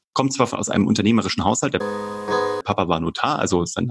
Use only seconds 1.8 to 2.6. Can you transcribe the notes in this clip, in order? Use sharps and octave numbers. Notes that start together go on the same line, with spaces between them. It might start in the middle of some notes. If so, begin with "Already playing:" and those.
Already playing: G#2 G#3 B3 A5
G#2 G#3 B3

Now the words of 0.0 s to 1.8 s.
kommt zwar aus einem unternehmerischen Haushalt, der